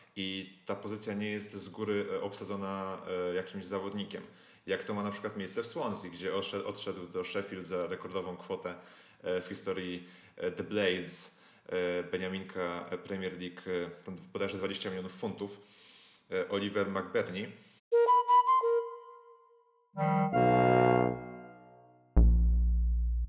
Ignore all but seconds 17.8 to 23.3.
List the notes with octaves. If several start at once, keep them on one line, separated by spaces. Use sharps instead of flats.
A#4
B5
B5
C6
A#4
D#3 F3 G3
B1 B2 F#4 F5
A#1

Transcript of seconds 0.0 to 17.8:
i ta pozycja nie jest z góry e, obsadzona e, jakimś zawodnikiem. Jak to ma na przykład miejsce w Swansea, gdzie odszedł, do Sheffield za rekordową kwotę w historii The Blades, Beniaminka e, Premier League, e, tam bodajże 20 milionów funtów, e, Oliver McBurney.